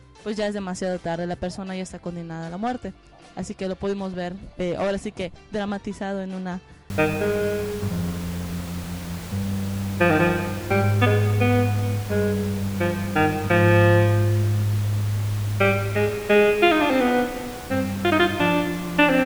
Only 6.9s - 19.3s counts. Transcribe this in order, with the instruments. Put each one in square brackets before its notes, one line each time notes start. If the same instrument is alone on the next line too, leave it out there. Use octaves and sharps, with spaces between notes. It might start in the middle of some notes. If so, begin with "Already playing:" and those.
Already playing: [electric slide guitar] G2
[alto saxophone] D#3
G#3
[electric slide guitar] G2
F2
G2
[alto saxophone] F3
D#3
F3
[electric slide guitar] G#2 [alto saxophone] G3
[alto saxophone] B3
G#3
B3
[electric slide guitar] G2 [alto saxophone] G#3
[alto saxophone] F3
D#3
[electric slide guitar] G2
[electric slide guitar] G#2 [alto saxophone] F3
[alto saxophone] G3
G#3
G#3
F4
D#4
D4
C4
B3
[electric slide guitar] G2 [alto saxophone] C4
[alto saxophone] F4
D#4
F4
[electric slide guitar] F3 [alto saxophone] D4
[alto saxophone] D4
C4